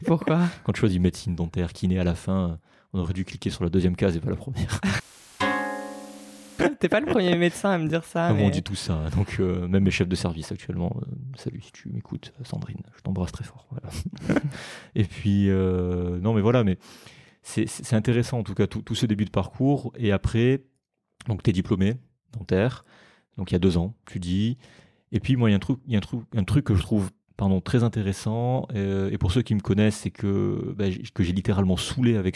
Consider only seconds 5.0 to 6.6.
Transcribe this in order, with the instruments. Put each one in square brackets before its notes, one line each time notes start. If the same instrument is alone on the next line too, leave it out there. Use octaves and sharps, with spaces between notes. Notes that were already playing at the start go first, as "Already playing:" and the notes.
[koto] G#3 C#4 D4 F#4 C5 C#5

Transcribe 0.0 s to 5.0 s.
Pourquoi? Quand tu choisis médecine dentaire, kiné à la fin, on aurait dû cliquer sur la deuxième case et pas la première.